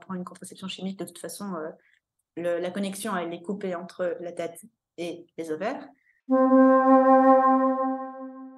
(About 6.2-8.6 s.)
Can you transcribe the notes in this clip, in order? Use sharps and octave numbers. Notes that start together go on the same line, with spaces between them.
C4
C4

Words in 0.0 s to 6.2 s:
prend une contraception chimique, de toute façon, euh, le, la connexion, elle est coupée entre la tête et les ovaires.